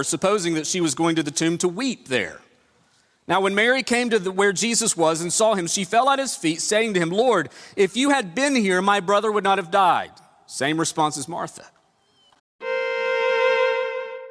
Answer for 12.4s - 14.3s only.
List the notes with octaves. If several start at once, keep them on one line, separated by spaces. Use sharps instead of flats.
A#4 C5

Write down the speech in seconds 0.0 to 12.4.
supposing that she was going to the tomb to weep there. Now, when Mary came to the, where Jesus was and saw him, she fell at his feet, saying to him, Lord, if you had been here, my brother would not have died. Same response as Martha.